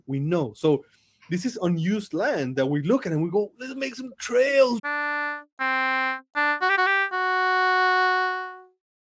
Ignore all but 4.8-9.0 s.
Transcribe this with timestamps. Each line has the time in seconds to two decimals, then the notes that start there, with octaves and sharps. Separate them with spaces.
4.85 D4
5.60 C4
6.36 D4
6.62 F#4
6.69 G4
6.78 F#4
6.87 G4
7.12 F#4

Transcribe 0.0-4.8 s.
we know so this is unused land that we look at and we go let's make some trails